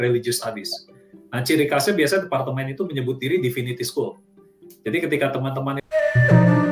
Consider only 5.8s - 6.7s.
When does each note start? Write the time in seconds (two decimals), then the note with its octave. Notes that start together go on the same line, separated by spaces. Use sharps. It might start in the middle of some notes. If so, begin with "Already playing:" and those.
5.92 D#5
5.99 D5
6.15 B2
6.30 F3 D#4
6.46 D4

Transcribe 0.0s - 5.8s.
religious studies. Nah, ciri khasnya biasanya departemen itu menyebut diri divinity school. Jadi ketika teman-teman